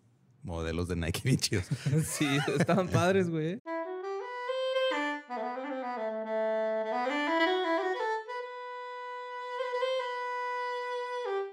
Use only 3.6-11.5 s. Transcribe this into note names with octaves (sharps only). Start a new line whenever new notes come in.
E4
F#4
G4
B4
C5
C5
D4
B3
A3
B3
C4
D4
C4
B3
A3
A3
A3
A3
B3
C4
D4
E4
E4
F#4
E4
G4
F#4
B4
A4
B4
B4
C5
B4
B4
C5
B4
G4